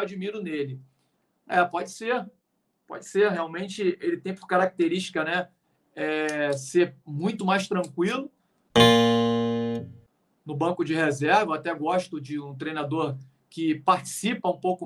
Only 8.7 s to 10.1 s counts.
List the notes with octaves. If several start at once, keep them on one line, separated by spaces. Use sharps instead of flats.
A#2 F4